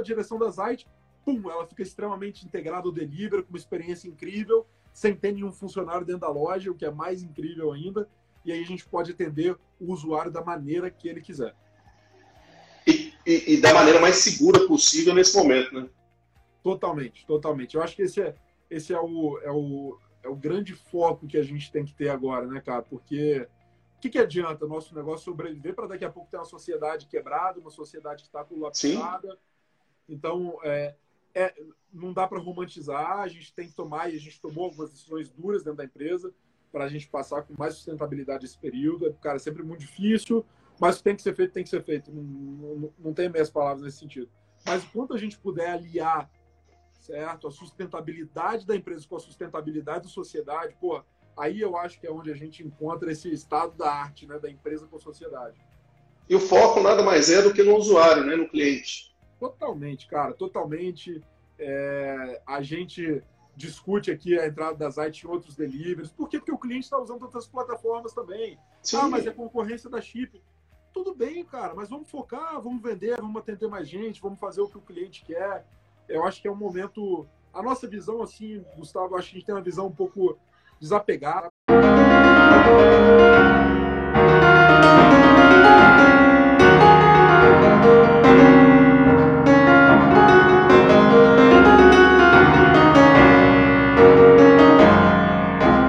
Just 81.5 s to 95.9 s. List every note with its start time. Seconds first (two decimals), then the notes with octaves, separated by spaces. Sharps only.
81.68 C#2 C3 F3 A#3
81.83 G#3
81.97 C#4
82.10 F4
82.24 F4
82.36 D#4
82.50 A#1 G#2 F3 C#4
82.64 A#3
82.78 G#3
82.92 G#3
83.06 A#3
83.19 F4
83.32 C#2 C#3 F#3 F#4
84.14 D#2 D#3 F#3
84.28 F#4
84.42 F4
84.55 F4
84.69 D#4
84.83 D#4
84.96 A#1 A#2 F3 C4
85.10 C#4
85.23 D#4
85.37 F4
85.51 F#4
85.64 G#4
85.78 C2 C3 F3 F4
85.98 C#4
86.59 D#2 D#3 F#3 F#4
86.81 G#4
87.01 G#4
87.15 F#4
87.29 F4
87.41 F1 F2 D#3 F#3 A#3
87.62 G#3
87.82 A#3
88.03 A#3
88.24 C2 C3 D#3 F#3 C4
88.38 C#4
89.06 F1 F2 D#3
89.46 C#4
89.67 F4
89.87 F1 D#2 C#3 F3 G#3
90.11 F#4
90.15 G#4
90.28 F#4
90.49 F#4
90.70 F#1 F2 C3 D#3 F#3 C4
90.89 G#3
91.10 A#3
91.24 A#3
91.38 C4
91.51 C#2 C#3 F#3 F4
91.65 G#4
91.78 F#4
91.92 F#4
92.19 F4
92.33 F1 D#2 C#3 F3 F#4
92.54 F#4
92.74 D#4
92.95 C#4
93.15 C2 A#2 F#3
93.97 F#1 F2 C#3 F#3 A#3
94.17 A#3
94.38 C#4
94.59 D#4
94.79 G#1 F#2 F3 G#3
95.60 C#2 C3 F3 G#3